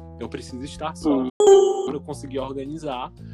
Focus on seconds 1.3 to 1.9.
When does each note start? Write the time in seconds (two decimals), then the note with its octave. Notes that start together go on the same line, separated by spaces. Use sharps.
1.40 G#4
1.47 G4
1.53 F#4